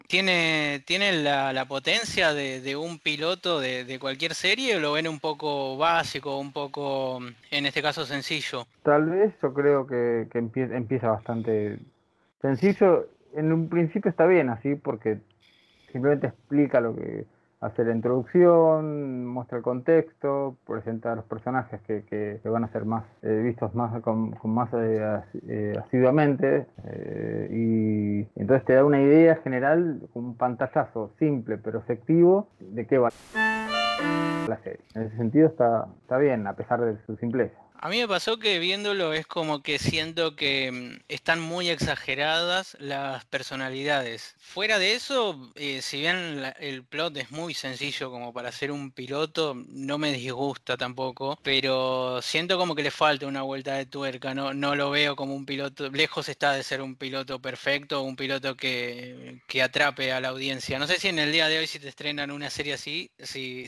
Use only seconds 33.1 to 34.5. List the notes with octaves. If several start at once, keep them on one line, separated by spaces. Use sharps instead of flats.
A3 A5
D5 F5
E3 D4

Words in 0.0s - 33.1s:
¿Tiene, tiene la, potencia de, un piloto de, cualquier serie o lo ven un poco básico, un poco, en este caso, sencillo? Tal vez yo creo que, empieza bastante sencillo. En un principio está bien así porque simplemente explica lo que, hace la introducción, muestra el contexto, presenta a los personajes que, que, van a ser más eh, vistos más con, más eh, eh, asiduamente y entonces te da una idea general, un pantallazo simple pero efectivo de qué va